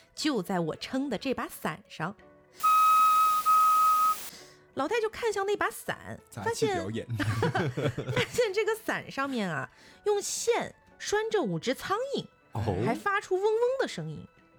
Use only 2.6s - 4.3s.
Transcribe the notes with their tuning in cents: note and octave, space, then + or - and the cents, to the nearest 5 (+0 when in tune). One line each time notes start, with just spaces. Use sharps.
D#6 +30
D#6 +25